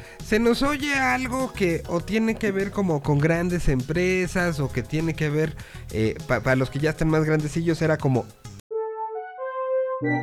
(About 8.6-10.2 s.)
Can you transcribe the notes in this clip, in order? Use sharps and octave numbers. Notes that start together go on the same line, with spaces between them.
A4
F#5
C5
B2 D4 A#4 G5 B6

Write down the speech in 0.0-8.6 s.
se nos oye algo que o tiene que ver como con grandes empresas o que tiene que ver eh, pa- para los que ya están más grandecillos era como